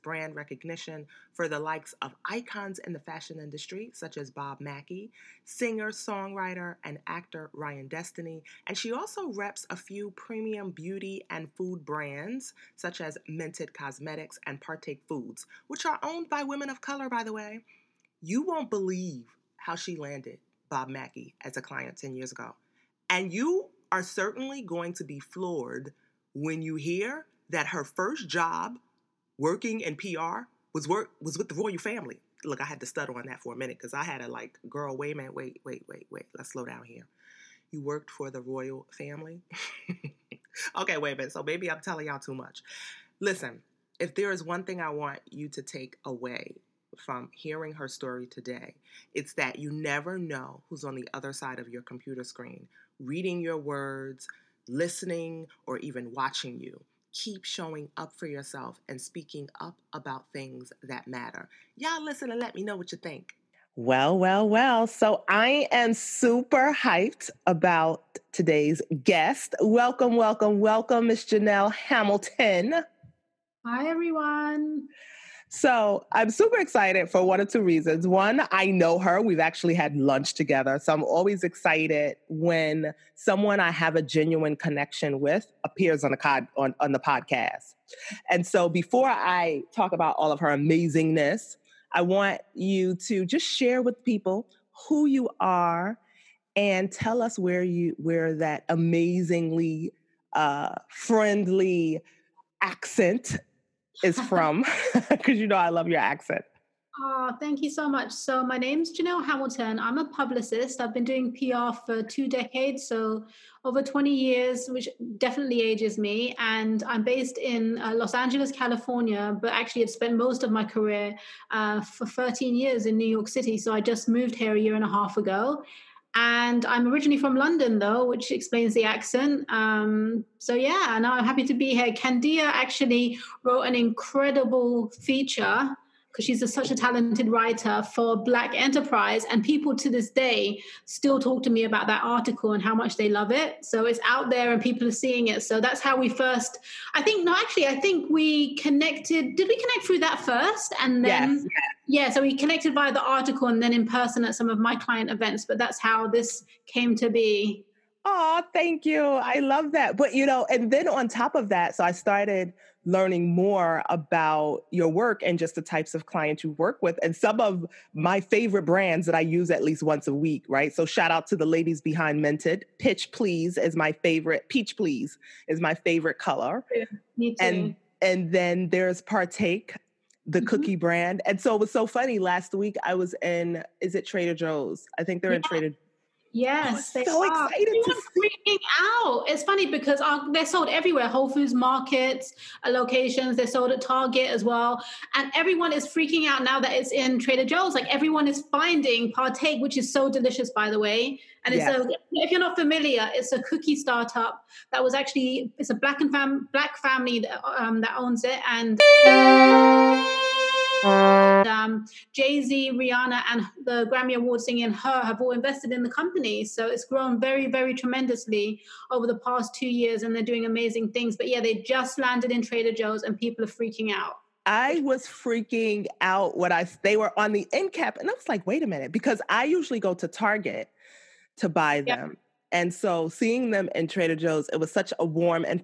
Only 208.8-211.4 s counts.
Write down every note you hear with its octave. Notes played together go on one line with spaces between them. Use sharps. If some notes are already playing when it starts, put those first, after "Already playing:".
Already playing: D5
C4 G4
A#4
C5
G3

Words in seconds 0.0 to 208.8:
brand recognition for the likes of icons in the fashion industry, such as Bob Mackie, singer, songwriter, and actor Ryan Destiny. And she also reps a few premium beauty and food brands, such as Mented Cosmetics and Partake Foods, which are owned by women of color, by the way. You won't believe how she landed Bob Mackie as a client 10 years ago. And you are certainly going to be floored when you hear that her first job working in PR was work was with the royal family. Look, I had to stutter on that for a minute because I had a like, girl, wait a minute, wait, wait, wait, wait. Let's slow down here. You worked for the royal family? okay, wait a minute. So maybe I'm telling y'all too much. Listen, if there is one thing I want you to take away from hearing her story today. It's that you never know who's on the other side of your computer screen, reading your words, listening, or even watching you. Keep showing up for yourself and speaking up about things that matter. Y'all listen and let me know what you think. Well, well, well. So I am super hyped about today's guest. Welcome, welcome, welcome, Miss Janelle Hamilton. Hi, everyone. So I'm super excited for one or two reasons. One, I know her. We've actually had lunch together. So I'm always excited when someone I have a genuine connection with appears on the, cod, on, on the podcast. And so before I talk about all of her amazingness, I want you to just share with people who you are and tell us where you where that amazingly uh, friendly accent is from, because you know I love your accent. Oh, thank you so much. So, my name's Janelle Hamilton. I'm a publicist. I've been doing PR for two decades, so over 20 years, which definitely ages me. And I'm based in uh, Los Angeles, California, but actually I've spent most of my career uh, for 13 years in New York City. So, I just moved here a year and a half ago. And I'm originally from London, though, which explains the accent. Um, so, yeah, and I'm happy to be here. Candia actually wrote an incredible feature because she's a, such a talented writer for Black Enterprise. And people to this day still talk to me about that article and how much they love it. So it's out there and people are seeing it. So that's how we first, I think, no, actually, I think we connected. Did we connect through that first? And then, yes. yeah, so we connected via the article and then in person at some of my client events. But that's how this came to be. Oh, thank you. I love that. But, you know, and then on top of that, so I started learning more about your work and just the types of clients you work with and some of my favorite brands that I use at least once a week, right? So shout out to the ladies behind Mented. Pitch Please is my favorite. Peach Please is my favorite color. Yeah, me too. And and then there's Partake, the mm-hmm. cookie brand. And so it was so funny. Last week I was in, is it Trader Joe's? I think they're yeah. in Trader Yes, they so are. excited to freaking out. It's funny because uh, they're sold everywhere: Whole Foods markets, uh, locations. They're sold at Target as well, and everyone is freaking out now that it's in Trader Joe's. Like everyone is finding Partake, which is so delicious, by the way. And it's a, if you're not familiar, it's a cookie startup that was actually it's a black and fam, black family that, um, that owns it, and